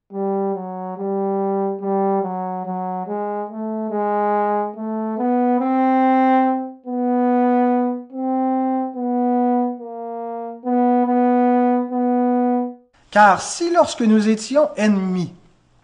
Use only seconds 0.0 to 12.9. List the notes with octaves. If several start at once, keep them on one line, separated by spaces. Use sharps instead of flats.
G3
F#3
G3
G3
F#3
F#3
G#3
A3
G#3
A3
B3
C4
B3
C4
B3
A#3
B3
B3
B3